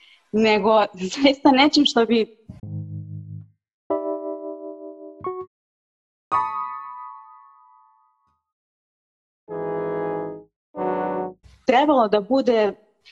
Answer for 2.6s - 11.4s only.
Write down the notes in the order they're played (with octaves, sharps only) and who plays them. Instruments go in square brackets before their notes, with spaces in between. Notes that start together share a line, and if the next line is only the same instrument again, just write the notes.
[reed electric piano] G#2 D#3
D#4 G4 D5 E5 B5
F#4 C#6
[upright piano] A5 B5 C#6 D#6
[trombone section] G#1 E3 D#4 G#4
G#1 F#3 D4 F#4 B4